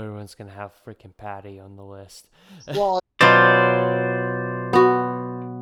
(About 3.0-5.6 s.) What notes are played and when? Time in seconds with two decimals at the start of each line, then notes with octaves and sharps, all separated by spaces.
3.21 B2 F#3 F4 C5 D5
4.73 B3 F#4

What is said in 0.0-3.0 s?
everyone's gonna have freaking patty on the list Well,